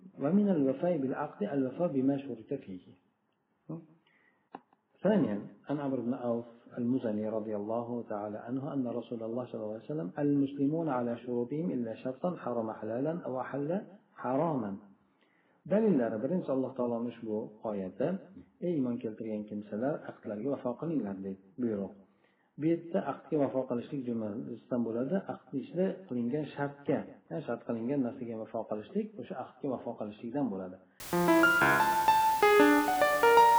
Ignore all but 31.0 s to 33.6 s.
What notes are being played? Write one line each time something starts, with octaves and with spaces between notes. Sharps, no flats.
F3
E4
F6
C#2
A5
A5
G#4
D4
F#5
D5
A#4
A#5